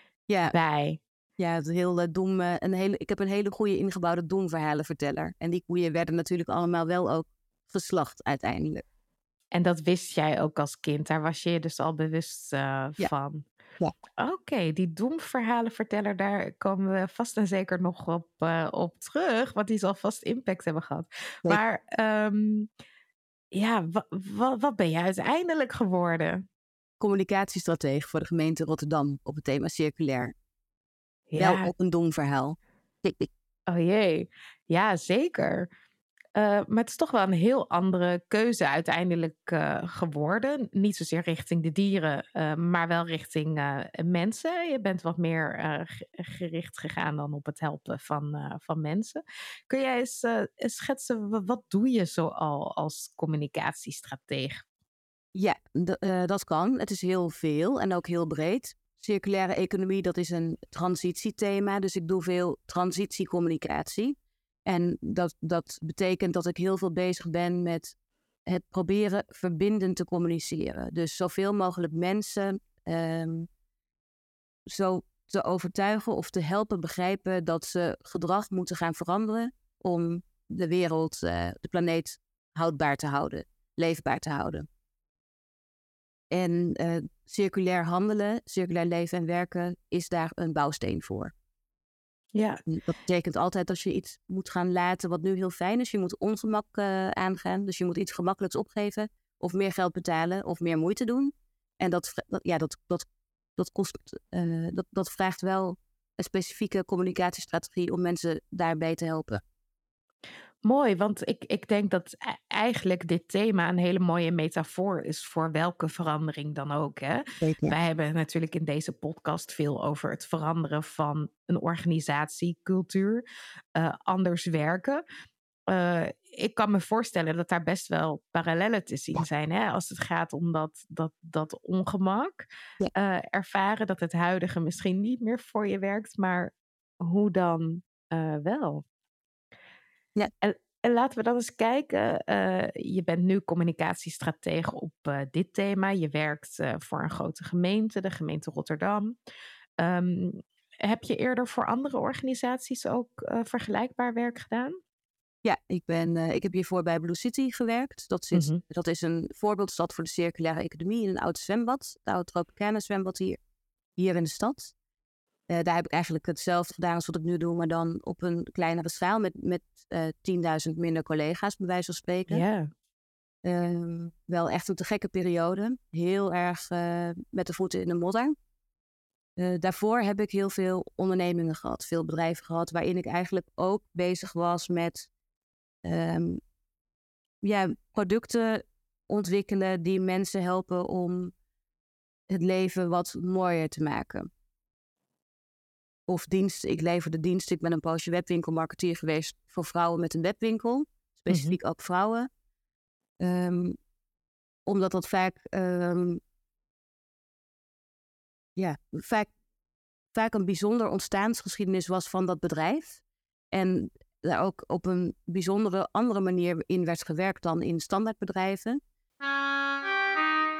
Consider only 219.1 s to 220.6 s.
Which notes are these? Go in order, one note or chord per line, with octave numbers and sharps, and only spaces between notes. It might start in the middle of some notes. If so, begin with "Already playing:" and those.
C#4
G4
D#4